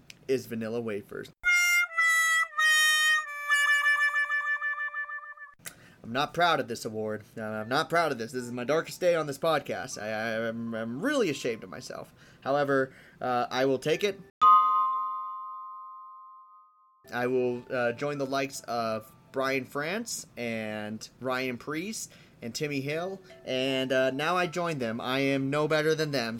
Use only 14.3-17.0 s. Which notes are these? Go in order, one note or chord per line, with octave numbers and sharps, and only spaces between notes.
C6 D#6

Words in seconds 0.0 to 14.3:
is vanilla wafers. I'm not proud of this award. I'm not proud of this. This is my darkest day on this podcast. I, am I'm really ashamed of myself. However, uh, I will take it.